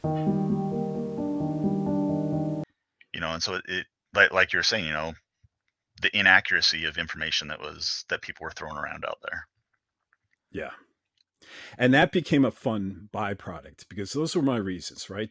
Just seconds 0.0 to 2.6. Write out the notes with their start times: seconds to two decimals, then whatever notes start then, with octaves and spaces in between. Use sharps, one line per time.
0.04 D#3
0.26 G3
0.50 G3
0.71 A#3
0.95 A#3
1.18 D4
1.40 D#3
1.63 G3
1.86 D4
2.09 D#3
2.32 D#3